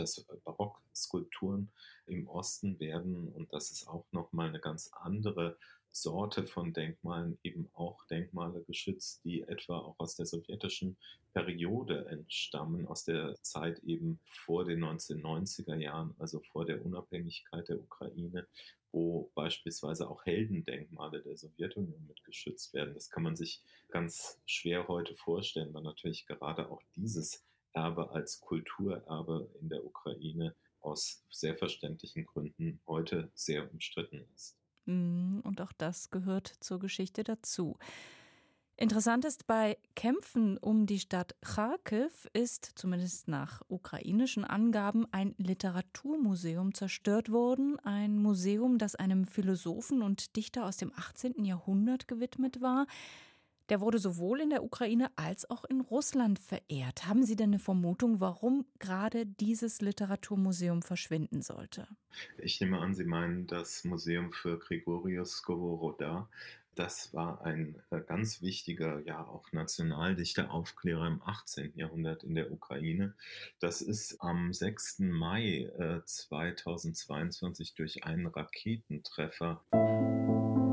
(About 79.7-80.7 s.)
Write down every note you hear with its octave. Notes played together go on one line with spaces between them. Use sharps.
A2 E5
C4
A2
C4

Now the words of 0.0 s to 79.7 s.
das Barockskulpturen. Im Osten werden, und das ist auch nochmal eine ganz andere Sorte von Denkmalen eben auch Denkmale geschützt, die etwa auch aus der sowjetischen Periode entstammen, aus der Zeit eben vor den 1990er Jahren, also vor der Unabhängigkeit der Ukraine, wo beispielsweise auch Heldendenkmale der Sowjetunion mit geschützt werden. Das kann man sich ganz schwer heute vorstellen, weil natürlich gerade auch dieses Erbe als Kulturerbe in der Ukraine aus sehr verständlichen Gründen heute sehr umstritten ist. Mm, und auch das gehört zur Geschichte dazu. Interessant ist, bei Kämpfen um die Stadt Kharkiv ist, zumindest nach ukrainischen Angaben, ein Literaturmuseum zerstört worden. Ein Museum, das einem Philosophen und Dichter aus dem 18. Jahrhundert gewidmet war. Der wurde sowohl in der Ukraine als auch in Russland verehrt. Haben Sie denn eine Vermutung, warum gerade dieses Literaturmuseum verschwinden sollte? Ich nehme an, Sie meinen das Museum für Grigorius Skovoroda. Das war ein äh, ganz wichtiger, ja auch Nationaldichter, Aufklärer im 18. Jahrhundert in der Ukraine. Das ist am 6. Mai 2022 äh, durch einen Raketentreffer